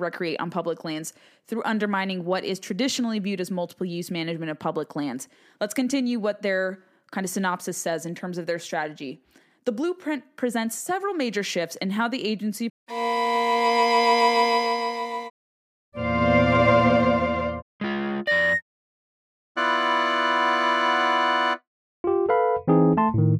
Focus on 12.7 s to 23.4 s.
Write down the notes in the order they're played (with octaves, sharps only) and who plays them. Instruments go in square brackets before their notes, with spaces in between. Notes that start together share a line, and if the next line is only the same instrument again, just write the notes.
[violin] A#3 B5
[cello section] E2 A#2 C5 D5 F5
[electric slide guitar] G#3 F4
[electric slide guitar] F2 D5 [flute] A#6
[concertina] B3 E4 F4 D5 F#5 F#6
[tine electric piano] F4 G4
A4 B4 F5 B5
E3 C4 D#4 G#4
A3 A5 C6
A2 D#3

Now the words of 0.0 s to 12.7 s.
recreate on public lands through undermining what is traditionally viewed as multiple use management of public lands. Let's continue what their kind of synopsis says in terms of their strategy. The blueprint presents several major shifts in how the agency